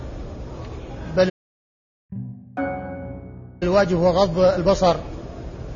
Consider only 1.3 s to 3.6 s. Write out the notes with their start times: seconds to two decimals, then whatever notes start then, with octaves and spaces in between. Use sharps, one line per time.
2.12 B2 G3
2.57 C2 F2 C#4 F#5
2.97 B1